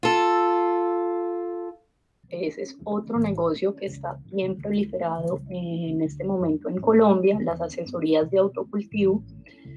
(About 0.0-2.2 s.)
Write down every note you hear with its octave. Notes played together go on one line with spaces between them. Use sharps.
F4 A4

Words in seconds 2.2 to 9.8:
Ese es otro negocio que está bien proliferado en este momento en Colombia, las asesorías de autocultivo